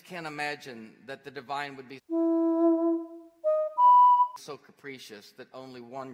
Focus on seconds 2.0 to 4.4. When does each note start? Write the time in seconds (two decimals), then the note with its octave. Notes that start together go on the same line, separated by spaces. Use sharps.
2.10 E4
3.44 D#5
3.77 B5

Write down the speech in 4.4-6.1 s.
so capricious that only one